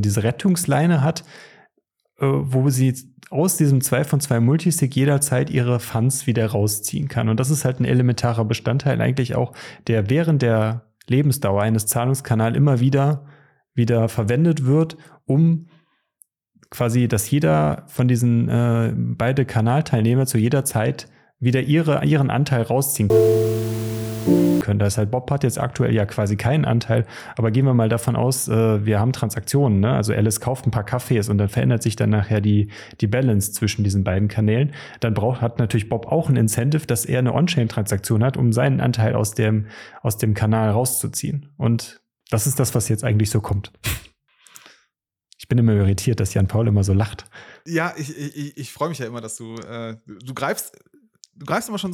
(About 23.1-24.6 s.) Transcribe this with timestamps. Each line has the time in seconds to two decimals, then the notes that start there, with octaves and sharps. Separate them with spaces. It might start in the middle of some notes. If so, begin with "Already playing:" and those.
Already playing: A2 A3 F4
24.25 F3 D4 F4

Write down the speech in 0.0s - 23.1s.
diese Rettungsleine hat, äh, wo sie aus diesem 2 von 2 Multisig jederzeit ihre Funds wieder rausziehen kann. Und das ist halt ein elementarer Bestandteil eigentlich auch, der während der Lebensdauer eines Zahlungskanals immer wieder wieder verwendet wird, um quasi, dass jeder von diesen äh, beide Kanalteilnehmer zu jeder Zeit wieder ihre, ihren Anteil rausziehen